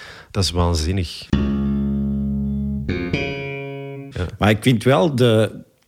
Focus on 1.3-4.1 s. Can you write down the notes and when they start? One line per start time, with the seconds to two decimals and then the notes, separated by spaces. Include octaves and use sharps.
1.33 C#2
2.89 F2
3.13 C#3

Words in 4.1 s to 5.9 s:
Ja. Maar ik vind wel, de,